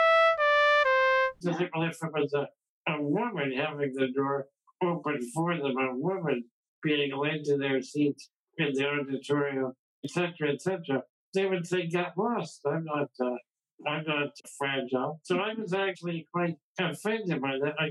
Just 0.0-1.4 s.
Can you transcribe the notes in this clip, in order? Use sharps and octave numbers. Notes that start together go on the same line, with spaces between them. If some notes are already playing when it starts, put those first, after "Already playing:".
Already playing: E5
D5
C5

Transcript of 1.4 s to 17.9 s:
to think, well, if it was a, a woman having the door open for them, a woman being led to their seat in the auditorium, etc., etc., they would say, "Get lost." I'm not. Uh, I'm not fragile. So I was actually quite offended by that. I